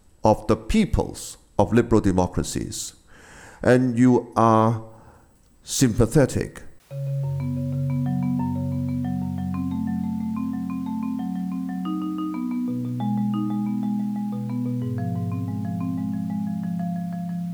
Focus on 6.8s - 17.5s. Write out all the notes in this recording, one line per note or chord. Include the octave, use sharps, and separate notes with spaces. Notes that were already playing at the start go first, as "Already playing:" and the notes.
C#3
C#3
F#2
B3
C#3
C#3
B3
F#3
B3
F#2
C#3
B3
B3
F#3
F#2
F#3
C4
A3
F#3
A3
A3
C4
F#3
C4
A3
C4
F#3
F#3
C4
F#3
D#4
D#4
D#4
B3
B3
B2
B2
G#3
G#3
D#4
G#3
B3
G#3
G#3
G#3
B2
B3
B2
G#2
F3
G#2
C4
G#3
F3
C4
G#3
F3
G#3
F3
F3
F3
F3
F3
F3